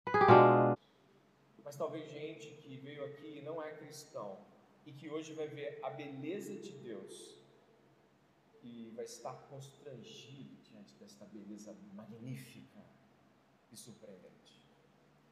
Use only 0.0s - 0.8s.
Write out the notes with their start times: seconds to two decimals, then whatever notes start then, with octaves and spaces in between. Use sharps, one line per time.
0.07 B4
0.14 G#4
0.21 G4
0.28 B2 G#3 D4 F4